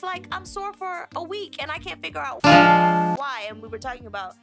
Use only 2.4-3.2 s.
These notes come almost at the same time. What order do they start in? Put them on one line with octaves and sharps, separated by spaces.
D4 F4 G#3 F3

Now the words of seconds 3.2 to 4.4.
why. And we were talking about,